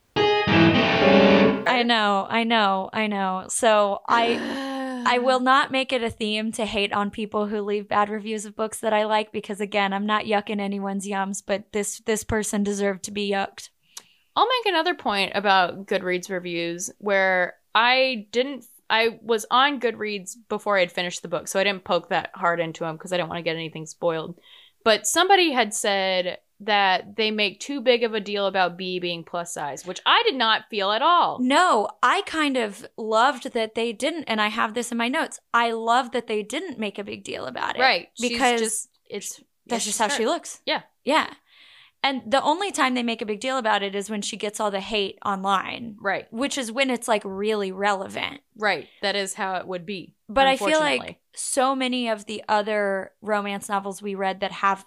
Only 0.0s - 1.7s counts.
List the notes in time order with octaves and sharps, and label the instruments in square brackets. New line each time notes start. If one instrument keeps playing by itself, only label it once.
[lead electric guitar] G#4 [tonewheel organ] D#5
[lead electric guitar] G#2 E3
A3 C4
[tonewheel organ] G3 G#3 C#4